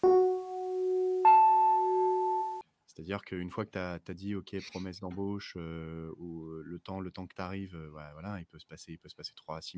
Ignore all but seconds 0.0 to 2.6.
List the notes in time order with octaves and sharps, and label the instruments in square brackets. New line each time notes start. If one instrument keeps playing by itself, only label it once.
[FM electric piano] F#4
[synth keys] A5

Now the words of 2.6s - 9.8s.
C'est-à-dire qu'une fois que tu as, dit OK, promesse d'embauche, ou le temps, le temps que tu arrives, voilà, il peut se passer, il peut se passer 3 à 6